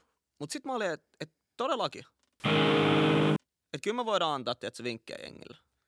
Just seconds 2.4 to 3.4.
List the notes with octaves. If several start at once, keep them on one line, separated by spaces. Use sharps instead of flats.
D#3 G#3 C#4 D#4 G#4 A#4